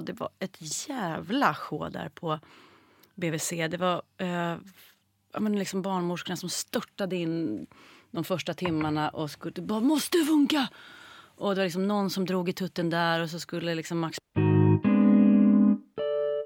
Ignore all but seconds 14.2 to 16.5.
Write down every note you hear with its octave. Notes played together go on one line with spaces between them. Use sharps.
G#2 D#3 D#4 F#4
G#3 B3 C4 D4
A4 D5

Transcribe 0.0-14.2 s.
Det var ett jävla sjå där på BVC. Det var eh, men liksom barnmorskorna som störtade in de första timmarna och skulle bara “måste funka”. Och det var liksom någon som drog i tutten där och så skulle liksom Max